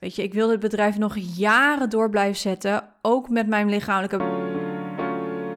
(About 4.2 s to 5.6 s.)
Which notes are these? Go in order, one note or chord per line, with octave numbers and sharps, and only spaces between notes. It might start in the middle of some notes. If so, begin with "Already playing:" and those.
Already playing: D3 F#3 A3 C#4 F4
D3
F#3 A3 C#4 F4